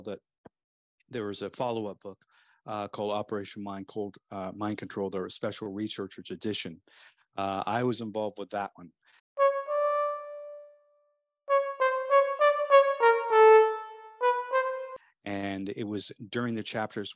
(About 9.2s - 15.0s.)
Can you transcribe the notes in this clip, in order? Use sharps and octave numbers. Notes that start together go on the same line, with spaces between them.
C#5
D5
C#5
C5
C#5
D5
C#5
A#4
A4
B4
C5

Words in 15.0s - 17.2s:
And it was during the chapters